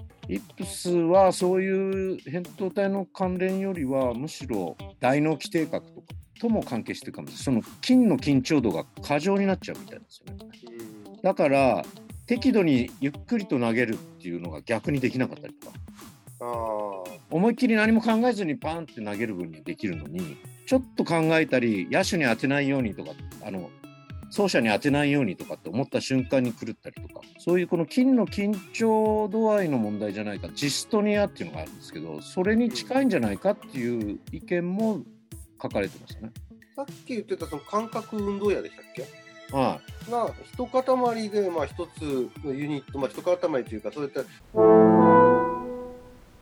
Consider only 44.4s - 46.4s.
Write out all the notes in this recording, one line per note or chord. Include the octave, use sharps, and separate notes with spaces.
A2 F3 A3 A4
B3 B4